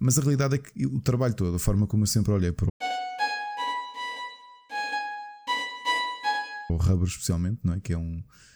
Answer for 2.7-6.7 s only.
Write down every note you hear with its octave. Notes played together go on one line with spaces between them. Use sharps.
F#5
G#5
B5
B5
G#5
B5
B5
G#5